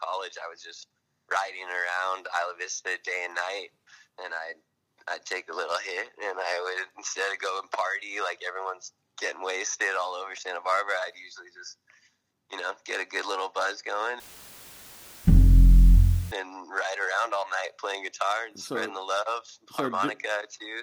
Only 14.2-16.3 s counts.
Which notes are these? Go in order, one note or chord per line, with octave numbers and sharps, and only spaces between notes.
F1 F2